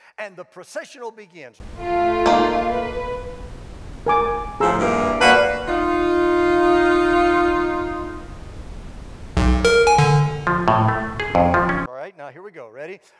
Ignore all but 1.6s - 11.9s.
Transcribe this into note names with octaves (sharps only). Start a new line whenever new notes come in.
A3 F4
A#3 D#4
B4
A#4 G#5 D6
A2 F3 G#4 A#5 E6
G2 E3 A#3
A#3 F#4 B4 D5 A5
D#4 F4
B1
A#4
G#5
D3
F3
A2
A3
G#4
F2
F3
C#4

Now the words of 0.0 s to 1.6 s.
And the processional begins.